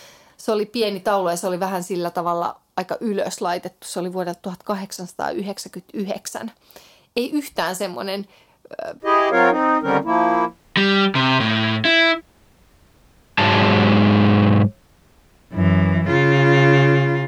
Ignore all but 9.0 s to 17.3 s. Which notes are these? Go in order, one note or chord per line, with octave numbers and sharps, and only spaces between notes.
E4 G4 G#4 D#5
F#3 C4 F4 A#4 C#5 F5
C4 D#4
D3 D#3 G3 C4 C#4 A#4
F3 A#3 E4
G3
C3
A2
E4
G#2 F#3 G#3 A5
F#2 E3
C#3 F4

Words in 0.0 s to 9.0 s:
Se oli pieni taulu ja se oli vähän sillä tavalla aika ylös laitettu. Se oli vuodelta 1899. Ei yhtään semmoinen